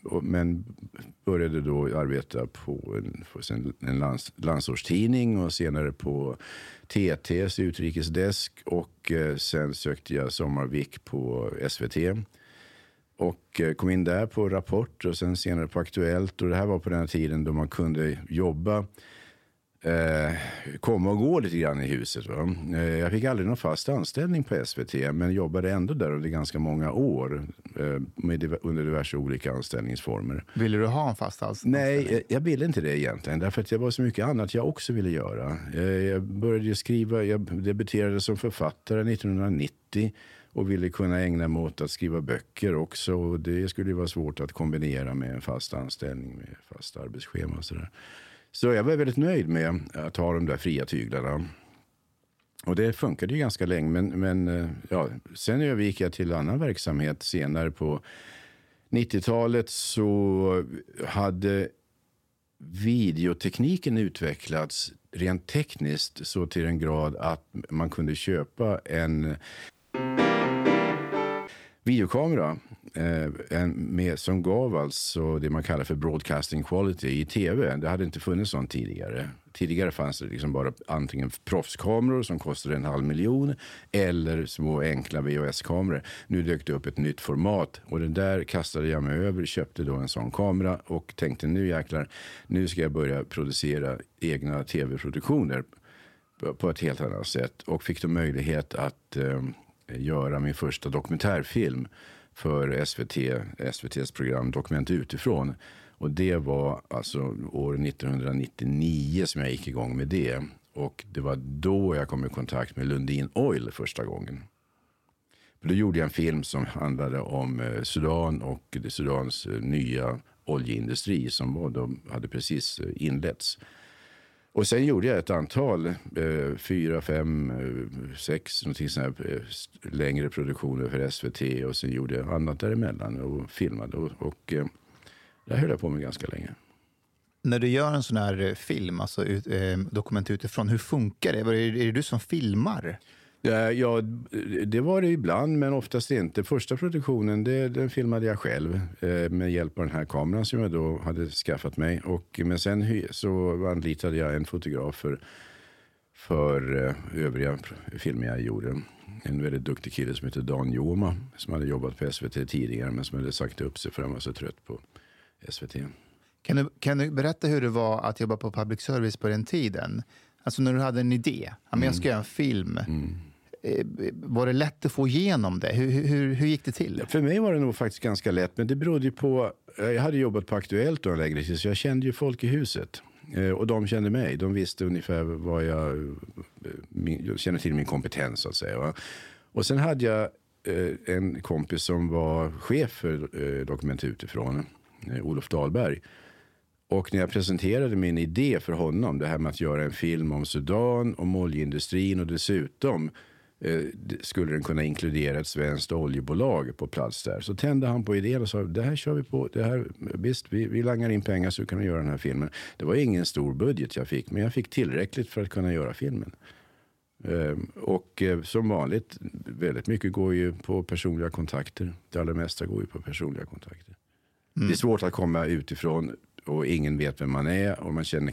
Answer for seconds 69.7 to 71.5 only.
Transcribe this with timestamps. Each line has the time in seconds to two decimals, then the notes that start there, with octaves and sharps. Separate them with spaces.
69.94 C3
70.17 E3 G3 A#3 D4
70.41 C3
70.65 E3 G3 A#3 D4
70.89 D3
71.12 G3 D4 A4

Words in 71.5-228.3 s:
videokamera eh, en med, som gav alltså det man kallar för broadcasting quality i tv. Det hade inte funnits sånt tidigare. Tidigare fanns det liksom bara antingen proffskameror som kostade en halv miljon eller små enkla VHS-kameror. Nu dök det upp ett nytt format och det där kastade jag mig över, köpte då en sån kamera och tänkte nu jäklar, nu ska jag börja producera egna tv-produktioner på- på ett helt annat sätt och fick då möjlighet att eh, göra min första dokumentärfilm för SVT, SVTs program Dokument utifrån. Och det var alltså år 1999 som jag gick igång med det. Och det var då jag kom i kontakt med Lundin Oil första gången. För då gjorde jag en film som handlade om eh, Sudan och det Sudans eh, nya oljeindustri som var de hade precis eh, inletts. Och sen gjorde jag ett antal, eh, fyra, fem, sex, någonting sånt här, längre produktioner för SVT och sen gjorde jag annat däremellan och filmade. Och, och det höll jag på med ganska länge. När du gör en sån här eh, film, alltså ut, eh, dokument utifrån, hur funkar det? Var det? Är det du som filmar? Ja, ja, det var det ibland, men oftast inte. Första produktionen det, den filmade jag själv eh, med hjälp av den här kameran som jag då hade skaffat mig. Och, men sen så anlitade jag en fotograf för, för eh, övriga filmer jag gjorde. En väldigt duktig kille som heter Dan Joma som hade jobbat på SVT tidigare men som hade sagt upp sig för han var så trött på SVT. Kan du, kan du berätta hur det var att jobba på public service på den tiden? Alltså när du hade en idé, men jag ska göra en film. Eh, Var det lätt att få igenom det? Hur, hur, hur gick det till? För mig var det nog faktiskt ganska lätt, men det berodde ju på... eh, Jag hade jobbat på Aktuellt då en längre tid, så jag kände ju folk i huset. Eh, Och de kände mig. De visste ungefär vad jag... jag kände till min kompetens, så att säga. Och sen hade jag en kompis som var chef för Dokument utifrån, Eh, Olof Dahlberg. Och när jag presenterade min idé för honom, det här med att göra en film om Sudan, om oljeindustrin och dessutom eh, skulle den kunna inkludera ett svenskt oljebolag på plats där. Så tände han på idén och sa, det här kör vi på. Det här, visst, vi, vi langar in pengar så kan vi göra den här filmen. Det var ingen stor budget jag fick, men jag fick tillräckligt för att kunna göra filmen. Ehm, och eh, som vanligt, väldigt mycket går ju på personliga kontakter. Det allra mesta går ju på personliga kontakter. Det är svårt att komma utifrån och ingen vet vem man är och man känner